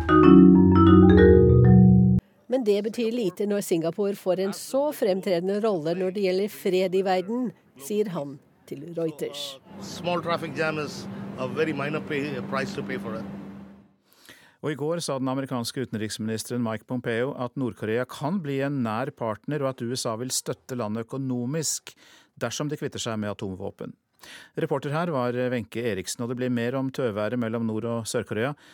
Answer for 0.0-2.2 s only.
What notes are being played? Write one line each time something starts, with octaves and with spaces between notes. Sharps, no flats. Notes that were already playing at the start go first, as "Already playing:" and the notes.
Already playing: E2
D#3 D#4 F#4
F#3 C#4 E4
F#3
F#2
F#2 E4
F#3 D#4 F#4
D#2
G#4
E2 F#4 A#4
B2
B2
F#3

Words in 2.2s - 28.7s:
men det betyr lite når Singapore får en så fremtredende rolle når det gjelder fred i verden, sier han til Reuters. Og I går sa den amerikanske utenriksministeren Mike Pompeo at Nord-Korea kan bli en nær partner, og at USA vil støtte landet økonomisk dersom de kvitter seg med atomvåpen. Reporter her var Wenche Eriksen, og det blir mer om tøværet mellom Nord- og Sør-Korea